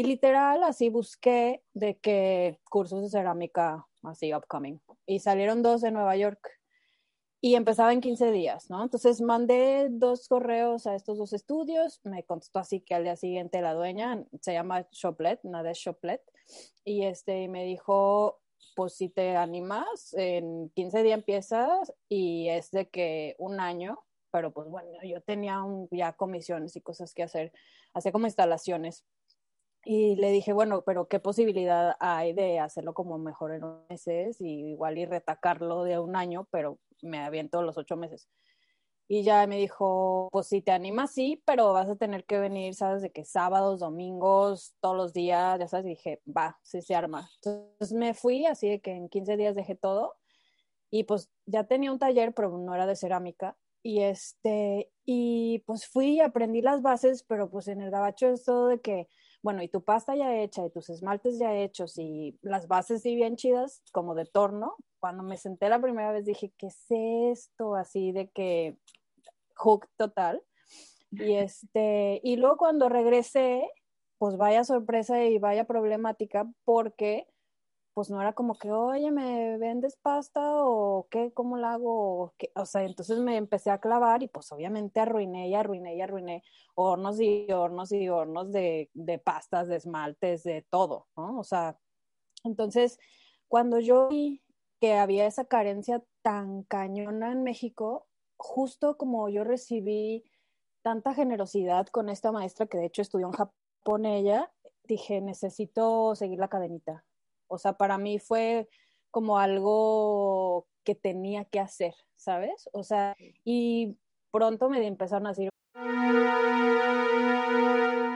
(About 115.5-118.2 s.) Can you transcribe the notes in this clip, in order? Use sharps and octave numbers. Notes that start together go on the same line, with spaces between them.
B3 A#4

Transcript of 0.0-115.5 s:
literal, así busqué de que cursos de cerámica así upcoming. Y salieron dos de Nueva York y empezaba en 15 días, ¿no? Entonces mandé dos correos a estos dos estudios, me contestó así que al día siguiente la dueña, se llama Shoplet, de Shoplet, y este, me dijo, pues si te animas, en 15 días empiezas y es de que un año, pero pues bueno, yo tenía ya comisiones y cosas que hacer, hacía como instalaciones. Y le dije, bueno, pero ¿qué posibilidad hay de hacerlo como mejor en meses y igual y retacarlo de un año, pero me aviento los ocho meses. Y ya me dijo, pues si te animas, sí, pero vas a tener que venir, ¿sabes? De que sábados, domingos, todos los días, ya sabes, y dije, va, sí se arma. Entonces me fui, así de que en 15 días dejé todo. Y pues ya tenía un taller, pero no era de cerámica. Y este, y pues fui aprendí las bases, pero pues en el gabacho es todo de que, bueno, y tu pasta ya hecha, y tus esmaltes ya hechos, y las bases sí bien chidas, como de torno, cuando me senté la primera vez dije, ¿qué es esto? Así de que hook total. Y este, y luego cuando regresé, pues vaya sorpresa y vaya problemática porque pues no era como que, oye, ¿me vendes pasta o qué? ¿Cómo la hago? O, sea, entonces me empecé a clavar y pues obviamente arruiné y arruiné y arruiné hornos y hornos y hornos de, de pastas, de esmaltes, de todo, ¿no? O sea, entonces cuando yo vi que había esa carencia tan cañona en México, justo como yo recibí tanta generosidad con esta maestra que de hecho estudió en Japón ella, dije, necesito seguir la cadenita. O sea, para mí fue como algo que tenía que hacer, ¿sabes? O sea, y pronto me empezaron a decir,